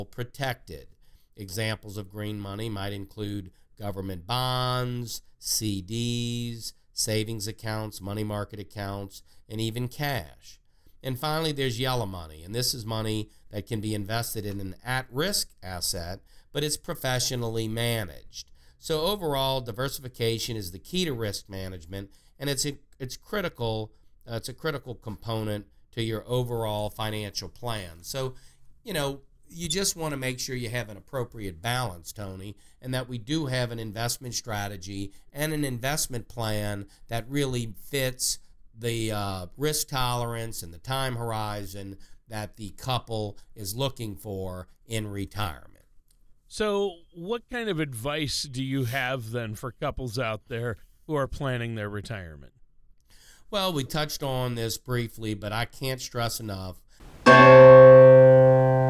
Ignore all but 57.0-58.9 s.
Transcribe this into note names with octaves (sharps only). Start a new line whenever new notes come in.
C3 C5 C#5 A5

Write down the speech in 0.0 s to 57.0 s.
protected. Examples of green money might include government bonds, CDs, savings accounts, money market accounts, and even cash. And finally, there's yellow money, and this is money that can be invested in an at risk asset, but it's professionally managed. So, overall, diversification is the key to risk management, and it's, it's critical. Uh, it's a critical component to your overall financial plan. So, you know, you just want to make sure you have an appropriate balance, Tony, and that we do have an investment strategy and an investment plan that really fits the uh, risk tolerance and the time horizon that the couple is looking for in retirement. So, what kind of advice do you have then for couples out there who are planning their retirement? Well, we touched on this briefly, but I can't stress enough